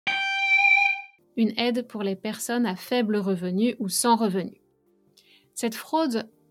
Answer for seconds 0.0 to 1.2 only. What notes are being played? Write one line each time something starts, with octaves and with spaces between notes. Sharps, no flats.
G5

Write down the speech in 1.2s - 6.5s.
une aide pour les personnes à faible revenu ou sans revenu. Cette fraude